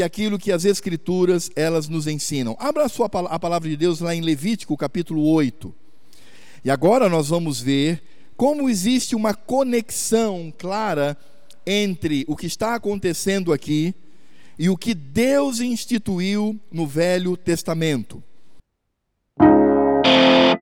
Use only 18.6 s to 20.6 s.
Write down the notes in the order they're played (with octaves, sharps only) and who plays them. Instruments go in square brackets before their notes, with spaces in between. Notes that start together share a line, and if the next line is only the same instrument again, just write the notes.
[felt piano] C#2 D#4 [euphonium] C#3
[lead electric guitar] F3 A3 [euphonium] C4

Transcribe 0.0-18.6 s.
aquilo que as escrituras elas nos ensinam? Abra a, sua, a palavra de Deus lá em Levítico, capítulo 8. E agora nós vamos ver como existe uma conexão clara entre o que está acontecendo aqui e o que Deus instituiu no Velho Testamento.